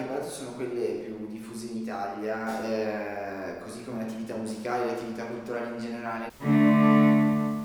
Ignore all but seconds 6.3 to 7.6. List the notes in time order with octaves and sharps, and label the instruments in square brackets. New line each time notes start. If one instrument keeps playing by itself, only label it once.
[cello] D3 A3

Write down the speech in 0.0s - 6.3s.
peraltro sono quelle più diffuse in Italia, eh, così come le attività musicali, le attività culturali in generale,